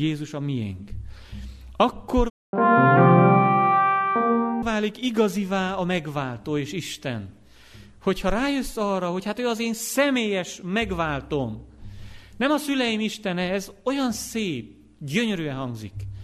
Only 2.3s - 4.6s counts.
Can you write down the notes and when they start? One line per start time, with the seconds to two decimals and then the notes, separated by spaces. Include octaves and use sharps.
2.53 G3
2.58 A#3 F4
2.77 C3
2.87 D3
2.97 F3 G4
3.17 G3
4.16 A#3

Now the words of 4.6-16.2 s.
válik igazivá a megváltó és Isten. Hogyha rájössz arra, hogy hát ő az én személyes megváltom. Nem a szüleim Istene, ez olyan szép, gyönyörűen hangzik.